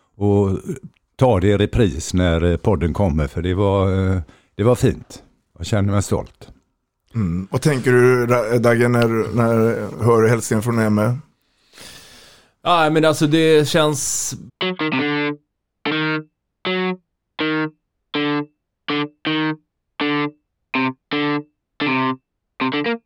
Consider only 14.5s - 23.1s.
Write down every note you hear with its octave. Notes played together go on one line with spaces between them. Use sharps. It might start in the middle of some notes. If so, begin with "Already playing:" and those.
F#3
D#3
C3
D3
D3
D#3
F#3
D#3
D3
D3
D#3
D3
C3
D3
D3
C3
C3
D3
A#3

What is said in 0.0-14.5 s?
och ta det i repris när podden kommer för det var, eh, det var fint. Jag känner mig stolt. Mm. Vad tänker du Dagge när, när du hör hälsningen från Emme? Ja, men alltså det känns